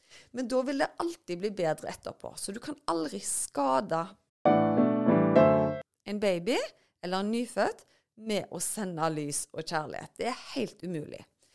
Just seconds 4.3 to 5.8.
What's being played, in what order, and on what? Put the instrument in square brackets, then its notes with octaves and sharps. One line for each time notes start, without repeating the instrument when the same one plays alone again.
[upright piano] A2 E3 A3 D4 D5 F#5
B2 A3 D4
A2 E3 G3 D4
F#2 D3 A3 C5 E5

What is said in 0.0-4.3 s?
Men da vil det alltid bli bedre etterpå. Så du kan aldri skade